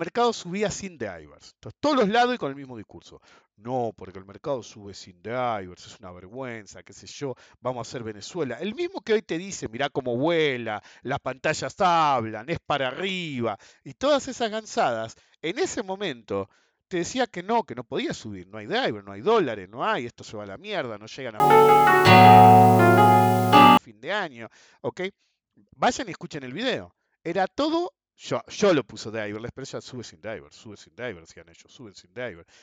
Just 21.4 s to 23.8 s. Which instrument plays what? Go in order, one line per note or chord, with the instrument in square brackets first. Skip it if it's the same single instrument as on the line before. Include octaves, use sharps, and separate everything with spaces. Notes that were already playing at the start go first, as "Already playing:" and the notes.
Already playing: [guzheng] D3 F#3 B3 [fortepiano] G#4
[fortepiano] A4
G#4
F#4
[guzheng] A2 F#3 B3
[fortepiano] G#4
F4
G#4
[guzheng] B2 F#3 B3 D4 [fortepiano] G#4